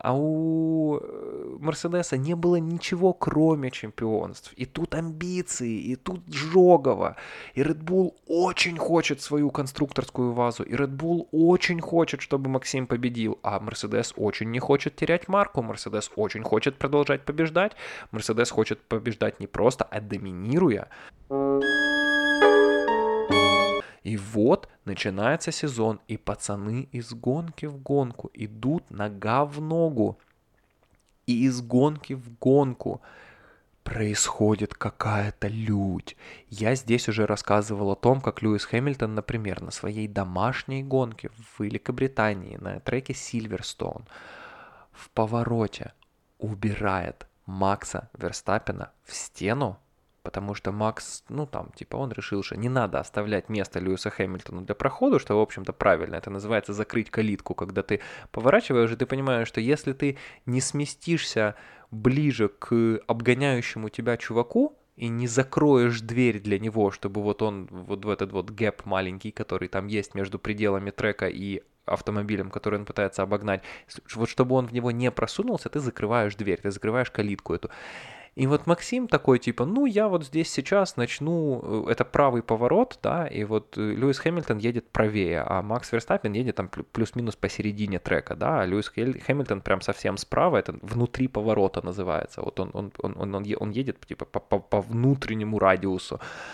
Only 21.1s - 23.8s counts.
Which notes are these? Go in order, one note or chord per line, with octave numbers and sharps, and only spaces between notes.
C#3
D4 G#6
G#4 B4 D5
A3 A#5
G2 G#3 D4 D5 C#6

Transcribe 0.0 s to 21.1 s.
А у Мерседеса не было ничего, кроме чемпионств. И тут амбиции, и тут жогово. И Bull очень хочет свою конструкторскую вазу. И Bull очень хочет, чтобы Максим победил. А Мерседес очень не хочет терять марку. Мерседес очень хочет продолжать побеждать. Мерседес хочет побеждать не просто, а доминируя.